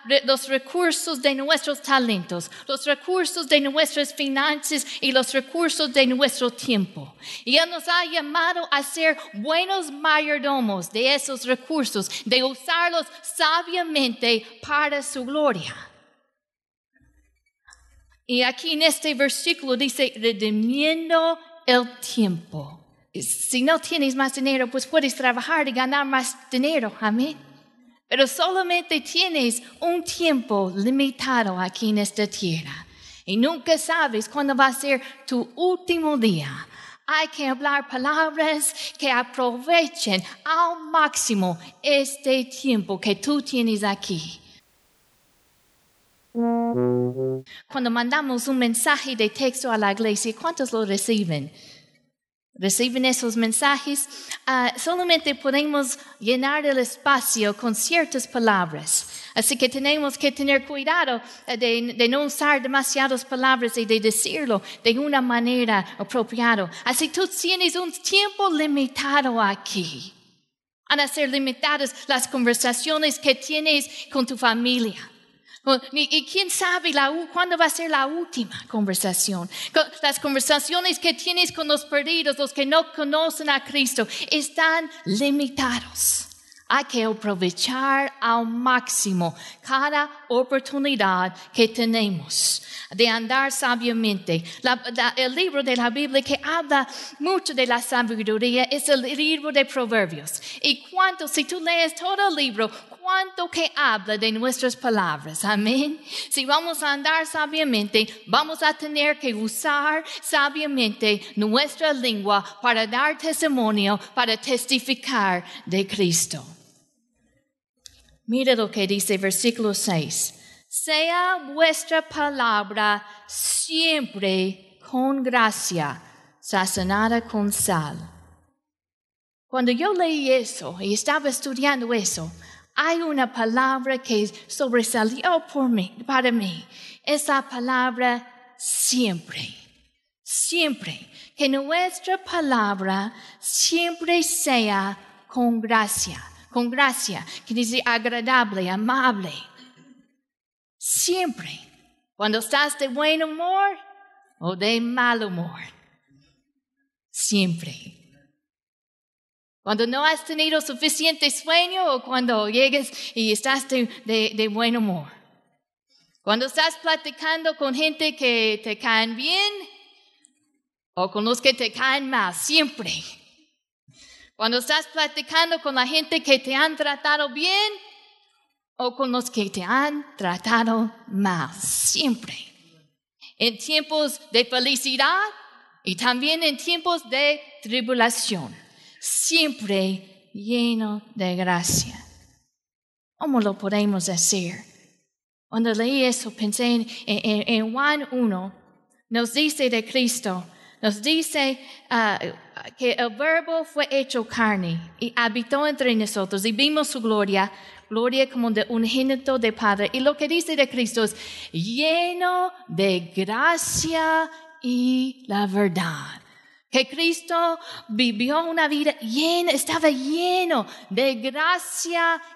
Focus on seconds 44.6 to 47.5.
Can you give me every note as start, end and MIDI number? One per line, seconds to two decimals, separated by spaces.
46.36 46.71 58
46.74 47.07 47
47.15 47.35 48